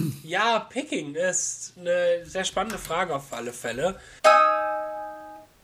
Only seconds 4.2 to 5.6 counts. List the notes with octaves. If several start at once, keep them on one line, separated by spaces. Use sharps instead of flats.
D#4 G#5 D#6 E6